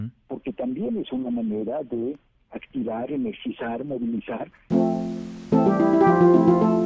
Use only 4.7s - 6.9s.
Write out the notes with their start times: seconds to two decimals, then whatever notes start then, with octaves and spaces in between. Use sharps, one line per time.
4.71 F3 A3 C4
5.52 E3 A3 C4 A4
5.66 G3 G4
5.80 E4
5.93 E4
6.01 G4
6.07 F3 F4
6.21 F3 F4
6.34 F3 A3 C4 E4
6.48 F3 F4
6.61 A3 A4